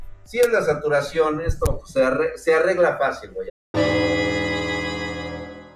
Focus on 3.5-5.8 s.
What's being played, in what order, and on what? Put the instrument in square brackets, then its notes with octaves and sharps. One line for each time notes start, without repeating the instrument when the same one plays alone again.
[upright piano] E1 G#2 D5 [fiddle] G#4 B5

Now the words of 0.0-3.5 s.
si es la saturación, esto se, arregla, fácil, güey.